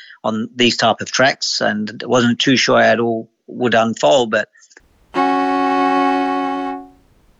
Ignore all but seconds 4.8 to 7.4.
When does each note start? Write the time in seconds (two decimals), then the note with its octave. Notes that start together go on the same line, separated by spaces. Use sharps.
5.14 C#4 F#4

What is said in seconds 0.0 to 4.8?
on these type of tracks, and wasn't too sure how it all would unfold. But